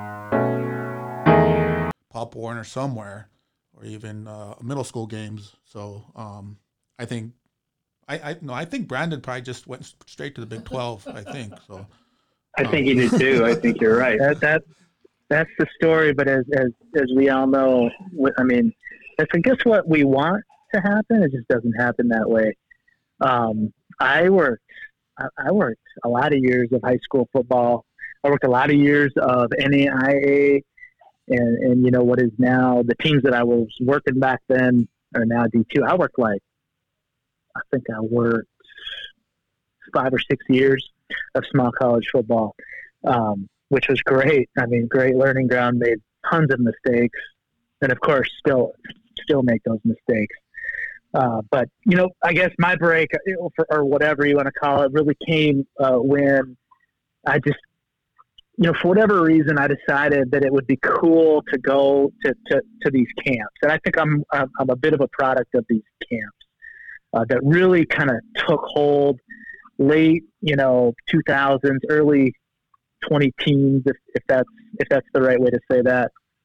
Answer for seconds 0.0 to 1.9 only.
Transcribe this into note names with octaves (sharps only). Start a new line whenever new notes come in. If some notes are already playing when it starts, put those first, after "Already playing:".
Already playing: G#2
B2 A3 C#4
E2 D#3 A3 D#4 G#4